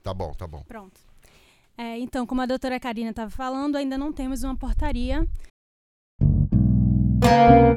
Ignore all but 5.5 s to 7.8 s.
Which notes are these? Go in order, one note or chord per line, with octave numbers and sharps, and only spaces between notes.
F#1 D2
B1 G#2
C#3 A#3 B3
C#2 C3 C#4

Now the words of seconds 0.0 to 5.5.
Tá bom, tá bom. Pronto. É, então, como a doutora Karina estava falando, ainda não temos uma portaria